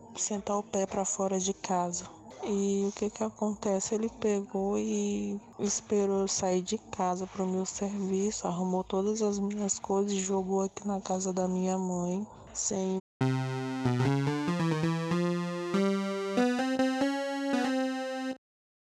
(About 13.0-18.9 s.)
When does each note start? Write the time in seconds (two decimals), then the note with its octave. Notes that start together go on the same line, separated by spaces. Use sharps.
13.21 C3
13.85 B2
14.00 C3
14.05 C#3
14.27 D3
14.48 F3
14.60 E3
14.71 D#3
14.83 E3
15.11 F3
15.74 G3
16.37 B3
16.59 C4
16.79 C4
17.01 C#4
17.53 B3
17.64 C4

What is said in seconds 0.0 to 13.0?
sentar o pé para fora de casa. E o que que acontece? Ele pegou e esperou eu sair de casa para o meu serviço, arrumou todas as minhas coisas e jogou aqui na casa da minha mãe, sem